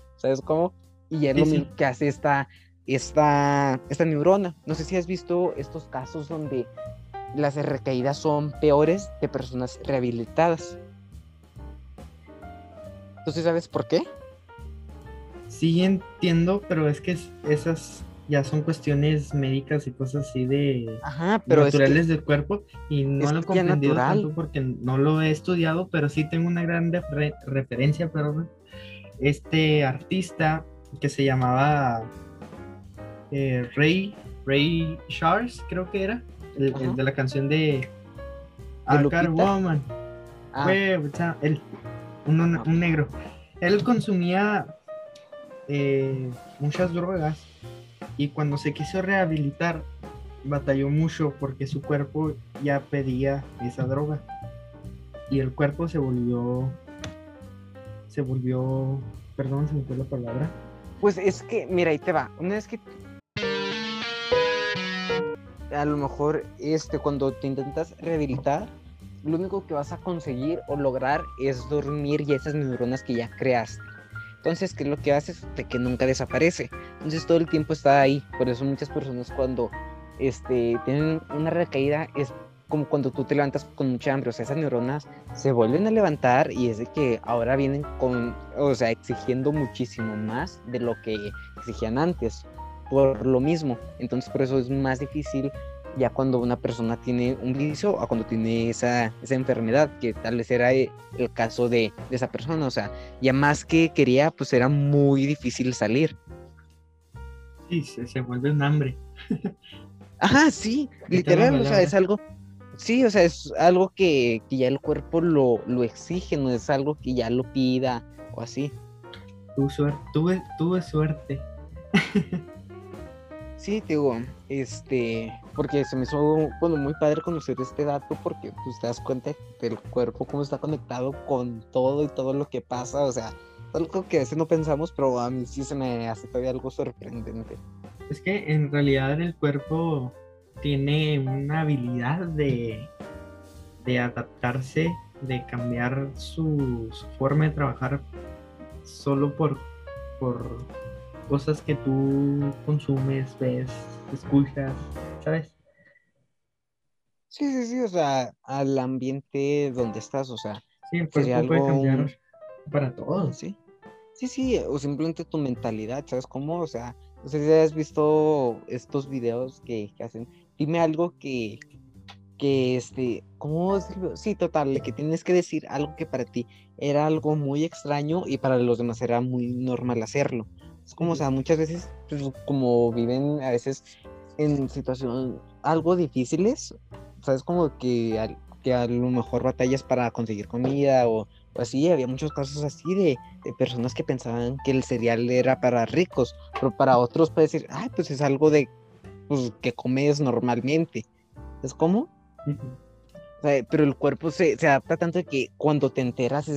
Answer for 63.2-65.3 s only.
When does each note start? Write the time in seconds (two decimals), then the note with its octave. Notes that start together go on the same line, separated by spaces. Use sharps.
63.37 G#3
63.42 G3 A#4
63.71 A3
64.02 A#3
64.32 G#3 B4
64.76 F#3
65.10 A#4